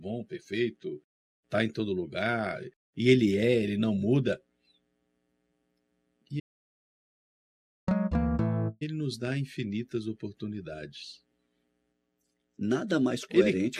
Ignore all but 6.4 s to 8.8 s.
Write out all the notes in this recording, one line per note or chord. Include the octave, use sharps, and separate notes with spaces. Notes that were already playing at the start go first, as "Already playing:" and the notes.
F#3 G#3
D2 E3 A#3
A2 E3 A3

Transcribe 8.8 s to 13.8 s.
Ele nos dá infinitas oportunidades. Nada mais coerente